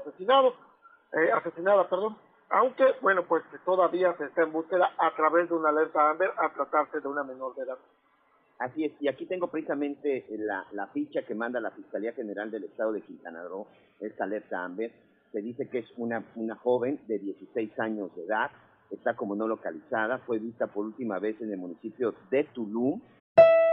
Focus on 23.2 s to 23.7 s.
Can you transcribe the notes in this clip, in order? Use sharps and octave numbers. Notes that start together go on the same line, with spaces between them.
E5